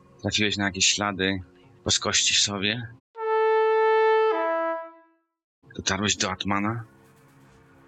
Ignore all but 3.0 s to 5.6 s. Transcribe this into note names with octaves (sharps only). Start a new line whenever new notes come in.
A4
E4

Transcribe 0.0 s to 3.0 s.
Trafiłeś na jakieś ślady boskości w sobie?